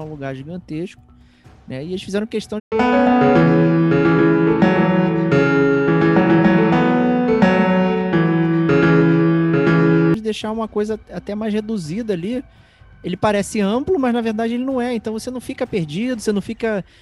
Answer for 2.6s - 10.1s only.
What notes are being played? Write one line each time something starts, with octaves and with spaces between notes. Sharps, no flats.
A3
B3
C#4
B3
C#3
E3
C#3
E3
E3
A3
F#3
E3
C#3
E3
E3
F#3
E3
F#3
A3
B3
A3
F#3
E3
C#3
E3
C#3
E3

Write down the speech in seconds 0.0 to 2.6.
é um lugar gigantesco, né? E eles fizeram questão